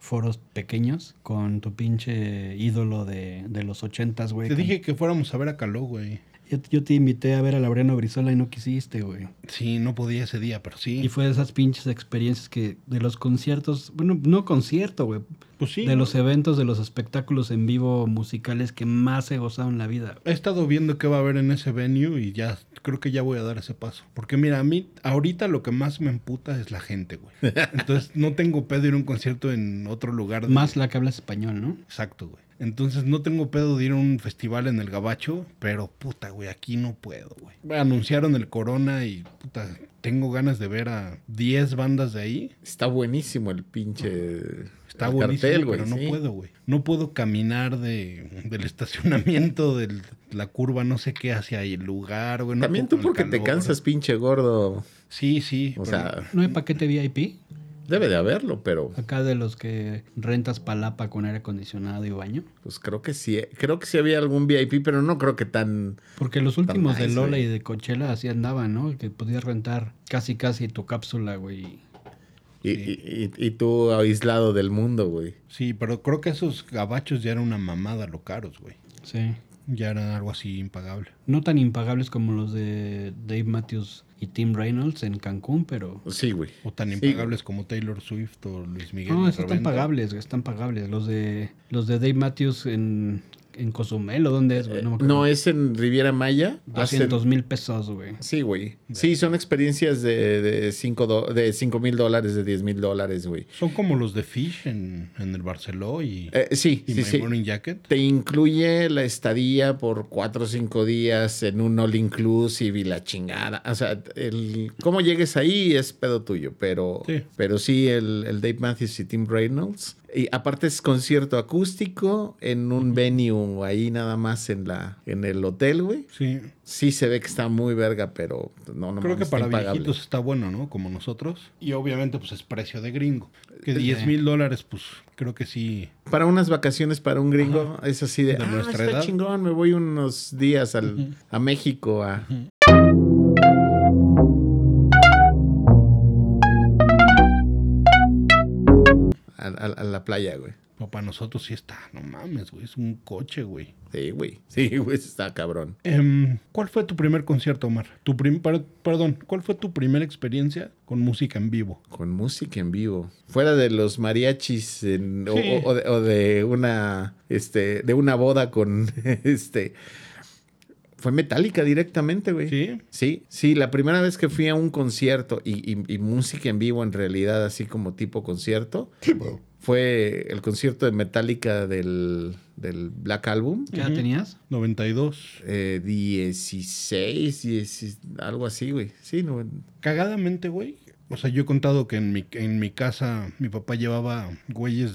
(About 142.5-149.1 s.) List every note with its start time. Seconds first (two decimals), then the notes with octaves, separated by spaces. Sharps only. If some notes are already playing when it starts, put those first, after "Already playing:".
142.62 D5
142.67 F2 C3 E3 D#5
143.37 E5
143.42 F5
144.17 C#2 C3 D#3
144.92 F#5
145.03 F5
145.12 F#5
145.67 B1 A#2
146.43 G#5
146.80 D#5
146.89 E5
146.99 F5
147.08 F#5
147.17 B1 B2 G5
147.86 F5
147.92 F#5
148.30 E5
148.67 G#1 F#2 C#3
148.86 C#5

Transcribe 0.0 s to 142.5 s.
foros pequeños con tu pinche ídolo de, de los ochentas, güey. Te dije que fuéramos a ver a Caló, güey. Yo, yo te invité a ver a Laureano Brizola y no quisiste, güey. Sí, no podía ese día, pero sí. Y fue de esas pinches experiencias que de los conciertos, bueno, no concierto, güey. Pues sí. de los eventos, de los espectáculos en vivo musicales que más he gozado en la vida. He estado viendo qué va a haber en ese venue y ya creo que ya voy a dar ese paso. Porque mira, a mí ahorita lo que más me emputa es la gente, güey. Entonces no tengo pedo ir a un concierto en otro lugar. de- Más la que hablas español, ¿no? Exacto, güey. Entonces no tengo pedo de ir a un festival en el Gabacho, pero puta, güey, aquí no puedo, güey. Anunciaron el Corona y puta, tengo ganas de ver a 10 bandas de ahí. Está buenísimo el pinche... Está el buenísimo, cartel, güey, pero no sí. puedo, güey. No puedo caminar de, del estacionamiento, de la curva, no sé qué, hacia el lugar, güey. no También tú porque te cansas, pinche gordo. Sí, sí. O pero- sea, ¿No hay paquete VIP? Debe de haberlo, pero Acá de los que rentas palapa con aire acondicionado y baño. pues creo que sí. Creo que sí había algún VIP, pero no creo que tan... Porque los últimos de Lola güey. y de Coachella así andaban, ¿no? Que podías rentar casi casi tu cápsula, güey. Y, Sí. y- y- y tú aislado del mundo, güey. Sí, pero creo que esos gabachos ya eran una mamada lo caros, güey. Sí. Ya eran algo así impagable. No tan impagables como los de Dave Matthews y Tim Reynolds en Cancún, pero... Sí, güey. O tan Sí, impagables como Taylor Swift o Luis Miguel. No, están pagables, están pagables. Los de los de Dave Matthews en, en Cozumel, ¿o dónde es, güey? No me acuerdo. No, es en Riviera Maya. Hacen- 200 mil pesos, güey. Sí, güey. Sí, son experiencias de, de 5 do- de cinco mil dólares, de 10 mil dólares, güey. Son como los de Fish en, en el Barceló y, Eh, sí, y sí, My sí. Morning Jacket. Te incluye la estadía por cuatro o cinco días en un all inclusive y la chingada. O sea, el cómo llegues ahí es pedo tuyo, pero Sí. pero sí el, el Dave Matthews y Tim Reynolds. Y aparte es concierto acústico en un venue ahí nada más en la en el hotel, güey. Sí. Sí se ve que está muy verga, pero no, no Creo que para impagable. viejitos está bueno, ¿no? Como nosotros. Y obviamente, pues es precio de gringo. Que Sí. 10 mil dólares, pues creo que sí. Para unas vacaciones para un gringo es así de, De ah, nuestra está edad". chingón, me voy unos días al, a México a,